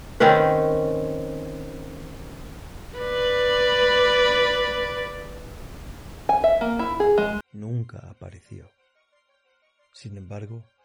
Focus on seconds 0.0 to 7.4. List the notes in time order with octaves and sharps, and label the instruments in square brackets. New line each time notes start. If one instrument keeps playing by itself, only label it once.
[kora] D#3 C4 C#4 B4
[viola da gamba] B4 D5
[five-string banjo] G#5
E5
A#3
E4
G#4
G#3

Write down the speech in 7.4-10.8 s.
nunca apareció. Sin embargo,